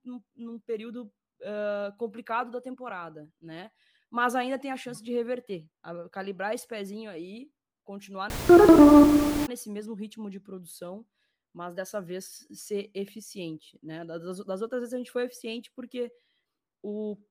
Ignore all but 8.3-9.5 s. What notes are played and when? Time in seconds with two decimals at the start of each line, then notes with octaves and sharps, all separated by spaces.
8.49 F4
8.59 G#4
8.69 E4
8.78 D4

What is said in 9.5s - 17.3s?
nesse mesmo ritmo de produção, mas dessa vez ser eficiente, né? Das, das outras vezes a gente foi eficiente porque o,